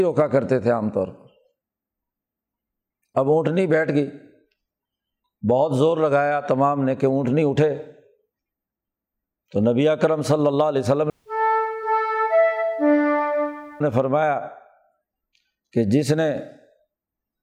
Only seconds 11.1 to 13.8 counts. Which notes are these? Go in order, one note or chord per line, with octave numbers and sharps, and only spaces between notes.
A4
A4
E5
D4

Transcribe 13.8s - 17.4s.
نے فرمایا کہ جس نے